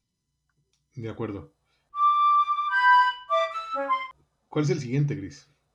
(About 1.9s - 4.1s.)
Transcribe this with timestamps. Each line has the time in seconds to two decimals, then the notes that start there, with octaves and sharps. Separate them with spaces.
1.94 D6
2.70 B5 G6
3.29 E5 D6
3.51 E6
3.74 C#4
3.87 C6